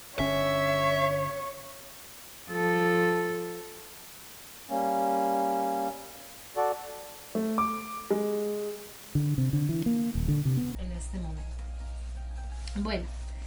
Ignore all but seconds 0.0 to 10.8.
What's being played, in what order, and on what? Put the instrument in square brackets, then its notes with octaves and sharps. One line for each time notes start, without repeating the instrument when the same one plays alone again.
[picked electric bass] G1 D3 C#4 [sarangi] C#5 [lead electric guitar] E5
[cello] F3 A4
[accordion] G3 A#3 C#4
F#4 A4 D5
[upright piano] A3
D6
G#3
[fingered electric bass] D3
C3
D3
E3
A#3
D#1
D3
C3
B3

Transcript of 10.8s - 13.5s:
en este momento. Bueno,